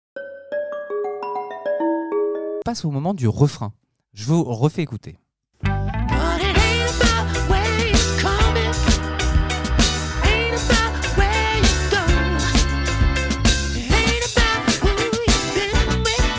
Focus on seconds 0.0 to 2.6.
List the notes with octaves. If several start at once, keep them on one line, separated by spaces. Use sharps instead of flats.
C#5
D5
D6
G#4
F#5
B5
F#5
E5
D5
E4
G#4
D#5